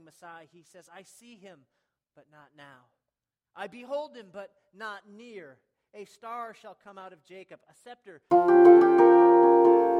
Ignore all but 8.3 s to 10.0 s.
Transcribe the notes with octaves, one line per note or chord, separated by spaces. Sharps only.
F3 F4
C#4 G4
F4 A4
C#4 G4
F3 G4 A#4
C#4
C#4
A#3 F4 A4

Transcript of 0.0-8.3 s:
Messiah. He says, I see him, but not now. I behold him, but not near. A star shall come out of Jacob, a scepter